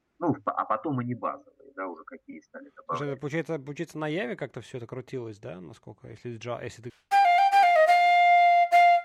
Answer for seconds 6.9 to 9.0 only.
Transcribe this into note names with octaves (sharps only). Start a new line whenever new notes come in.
G5
F5
G5
G5
F5
D#5
F5
F5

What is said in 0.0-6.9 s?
Ну, а потом и не базовые, да, уже какие стали добавлять. Уже, получается, получается, на Яве как-то все это крутилось, да, насколько, если, jar, если ты